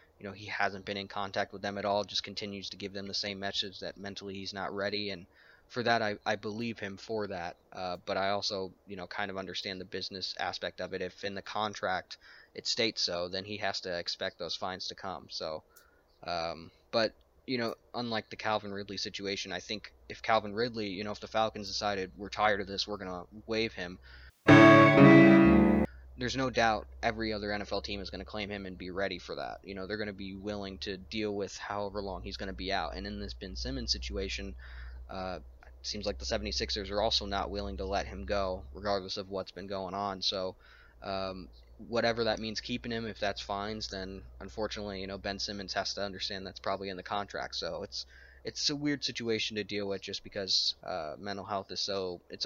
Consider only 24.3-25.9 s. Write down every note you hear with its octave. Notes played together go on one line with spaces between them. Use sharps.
A2 D3 E4 C#5
C#3 G3 E4
D2